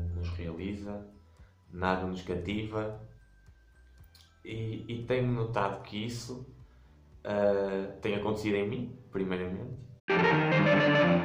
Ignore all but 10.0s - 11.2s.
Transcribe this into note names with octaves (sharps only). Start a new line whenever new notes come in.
F2 G4
A4
A#4
D#3
G2 C5
D5
D3
D5
F2 D5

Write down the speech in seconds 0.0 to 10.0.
nos realiza, nada nos cativa. E, e tenho notado que isso uh, tem acontecido em mim, primeiramente,